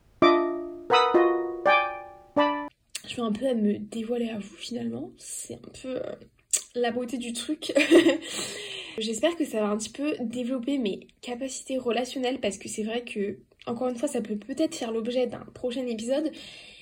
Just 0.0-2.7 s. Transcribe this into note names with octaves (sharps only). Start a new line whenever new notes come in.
D4 F4 D#5 E5 D6
A#4 B4 F#5 B5 D#6 E6
F4 F#4 D#5
D5 G5 G#5 D6
D4 D5 A5 B5